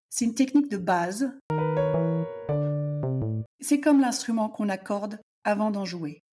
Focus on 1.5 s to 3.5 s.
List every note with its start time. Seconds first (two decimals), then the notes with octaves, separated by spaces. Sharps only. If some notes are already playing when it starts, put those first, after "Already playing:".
Already playing: D#3 A#4
1.58 B4
1.77 C#5
1.94 E3
2.49 D3 D5
3.03 C3
3.22 A2